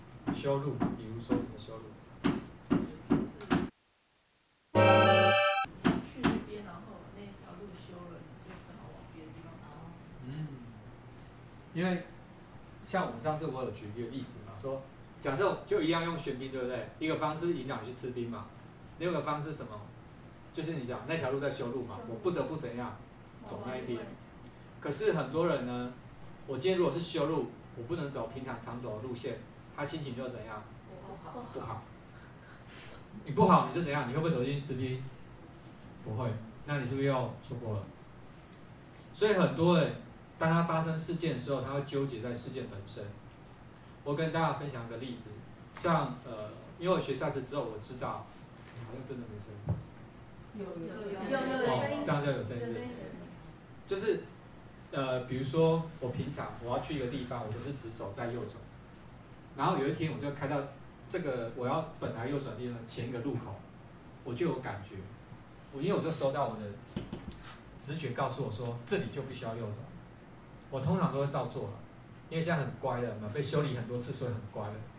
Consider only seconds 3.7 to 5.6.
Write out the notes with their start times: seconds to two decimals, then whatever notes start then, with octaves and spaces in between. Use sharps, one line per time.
4.75 G#2 F#3 A3 D#4 G5 E6
5.06 D5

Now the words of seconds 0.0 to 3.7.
修路，比如说什么修路？就是